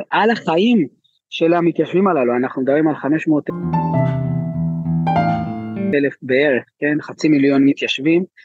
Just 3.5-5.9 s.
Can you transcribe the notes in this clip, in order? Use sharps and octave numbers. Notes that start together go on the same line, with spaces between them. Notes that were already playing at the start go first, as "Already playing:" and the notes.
Already playing: F3 C6
E2
A5
C3 E5
E2
E2
E2
G5
A2 F5
A2
G3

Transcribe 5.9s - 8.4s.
אלף בערך, כן, חצי מיליון מתיישבים,